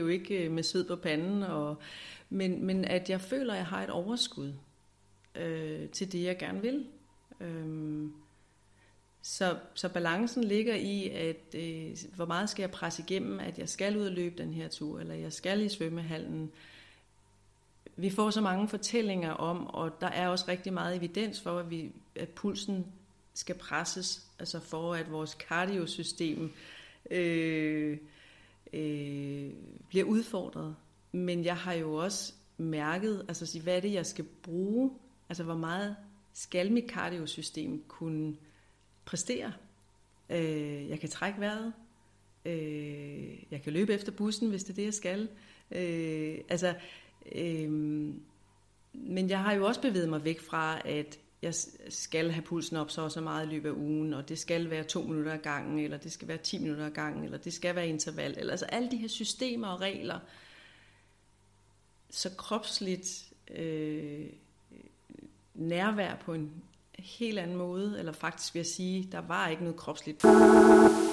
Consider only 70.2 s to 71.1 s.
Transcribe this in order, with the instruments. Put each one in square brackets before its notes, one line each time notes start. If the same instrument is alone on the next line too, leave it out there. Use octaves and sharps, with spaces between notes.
[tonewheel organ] A3 E4 F#4 G#4